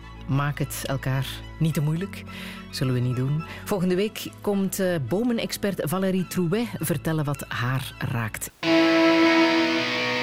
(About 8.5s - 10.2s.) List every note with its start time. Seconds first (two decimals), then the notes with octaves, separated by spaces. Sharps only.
8.63 E3 C#4 E4
9.23 B3 D#4